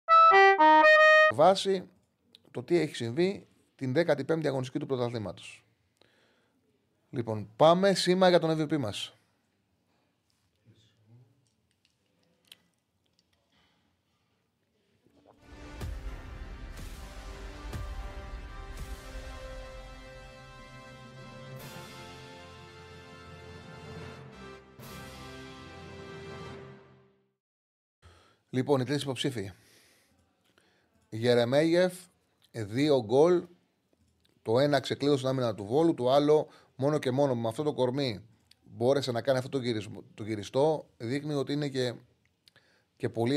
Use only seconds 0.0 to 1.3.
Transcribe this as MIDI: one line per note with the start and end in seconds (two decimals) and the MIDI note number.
0.10 0.30 76
0.32 0.50 67
0.60 0.79 63
0.83 0.94 75
0.98 1.27 75